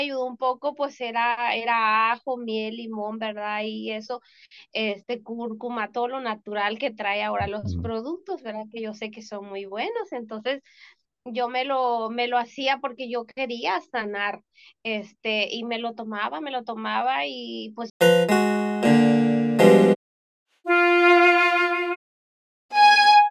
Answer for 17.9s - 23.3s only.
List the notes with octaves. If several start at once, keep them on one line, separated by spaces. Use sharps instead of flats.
F3 B4 A#5
G#3 F#4
A#2 D3
G2 B2 F3 G#3
F4
G#5